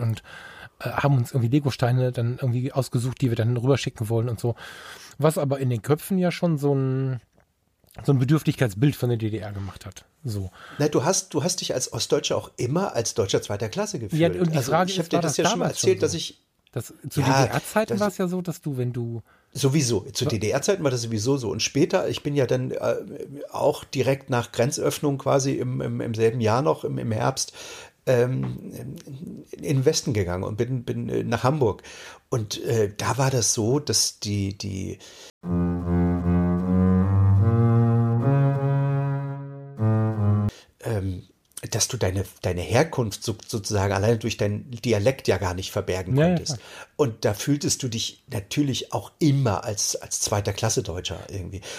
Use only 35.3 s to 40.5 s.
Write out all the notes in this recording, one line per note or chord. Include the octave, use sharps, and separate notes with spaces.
F2
F2
F2
F#2
G2
A#2
C#3
C#3
A2
G#2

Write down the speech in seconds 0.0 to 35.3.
und haben uns irgendwie Legosteine dann irgendwie ausgesucht, die wir dann rüberschicken wollen und so. Was aber in den Köpfen ja schon so ein so ein Bedürftigkeitsbild von der DDR gemacht hat. So. Na, du hast, du hast dich als Ostdeutscher auch immer als Deutscher zweiter Klasse gefühlt. Ja, und die also, Frage ich habe dir das, das ja schon mal erzählt, so? dass ich das, zu ja, DDR-Zeiten war es ja so, dass du, wenn du Sowieso. Zu DDR-Zeiten war das sowieso so. Und später, ich bin ja dann äh, auch direkt nach Grenzöffnung quasi im, im, im selben Jahr noch, im, im Herbst, ähm, in den Westen gegangen und bin, bin äh, nach Hamburg. Und äh, da war das so, dass die, die,